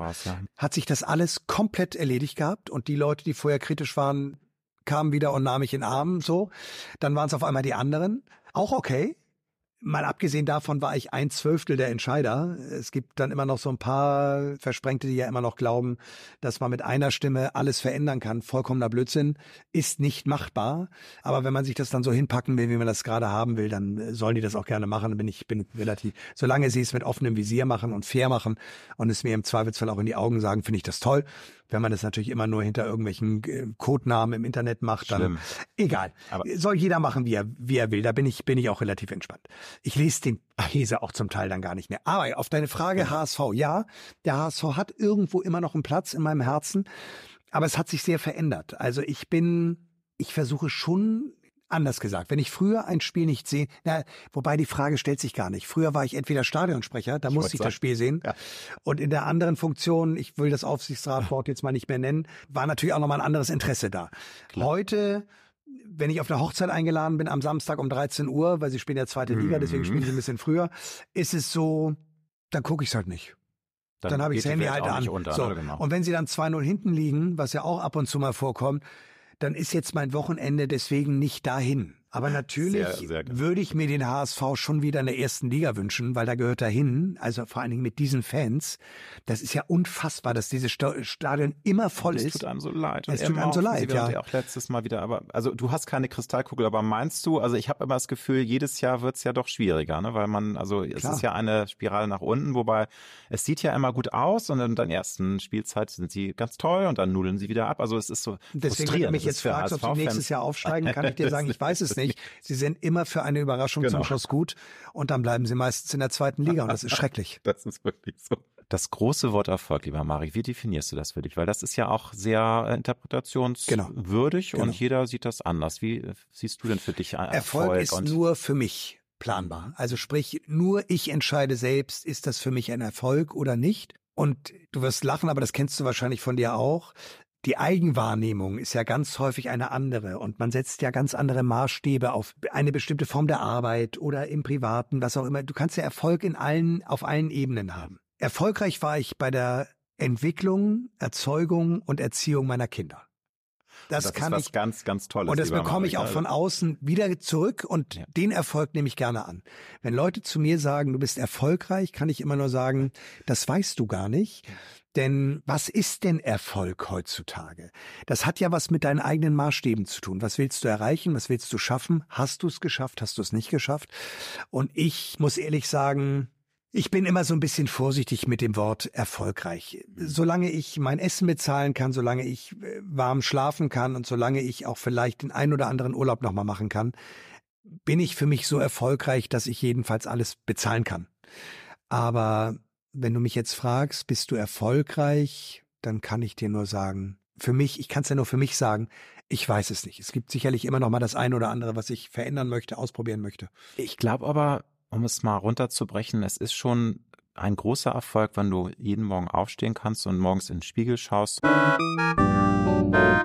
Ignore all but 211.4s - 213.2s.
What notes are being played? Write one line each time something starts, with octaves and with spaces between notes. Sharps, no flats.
D3 D#3 C#4 D4 B4 E5
E3 D6 D#6
A#4 G#5
A#1 G2 G4 D5
F#3 D4
F#3 A3 A#3 D#4 F4